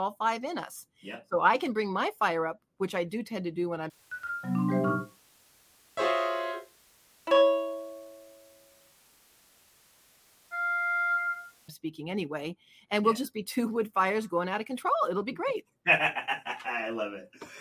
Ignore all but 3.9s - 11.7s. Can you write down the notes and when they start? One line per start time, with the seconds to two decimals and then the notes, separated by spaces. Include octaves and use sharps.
4.11 F#6
4.23 F6
4.43 C3 F#3 B3
4.55 D4 C6
4.69 G3 G4 C5 E5
4.84 A#2 D#4 C#6 F6
5.97 F4 F#4 G#4 C5 C#5 E5
7.27 E4 C#5
10.53 F5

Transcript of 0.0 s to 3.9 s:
all five in us. Yeah. So I can bring my fire up, which I do tend to do when I'm